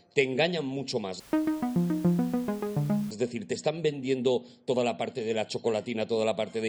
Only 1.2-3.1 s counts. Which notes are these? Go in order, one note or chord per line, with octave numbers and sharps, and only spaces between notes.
D#4
D#4
B3
F3
D#4
F3
B3
B3
G#3
G#3
D3
G#3